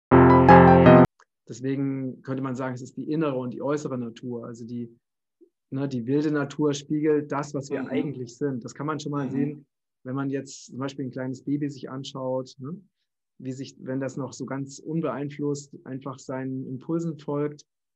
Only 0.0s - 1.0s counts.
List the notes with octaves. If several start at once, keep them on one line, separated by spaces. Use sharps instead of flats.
F2 C3 F3
B5
F2 C3 F3 G#5
G5
C3 F3 B3 D#5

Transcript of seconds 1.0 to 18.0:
Deswegen könnte man sagen, es ist die innere und die äußere Natur. Also die, ne, die wilde Natur spiegelt das, was wir mhm. eigentlich sind. Das kann man schon mal mhm. sehen, wenn man jetzt zum Beispiel ein kleines Baby sich anschaut, ne, wie sich, wenn das noch so ganz unbeeinflusst einfach seinen Impulsen folgt,